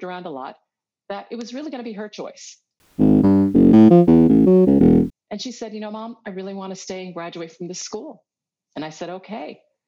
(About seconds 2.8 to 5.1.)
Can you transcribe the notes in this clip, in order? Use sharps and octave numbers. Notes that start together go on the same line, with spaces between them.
G#1
G2
F#1
A2
F3
E2
A1
F#3
C#2
E1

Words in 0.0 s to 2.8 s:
around a lot, that it was really going to be her choice.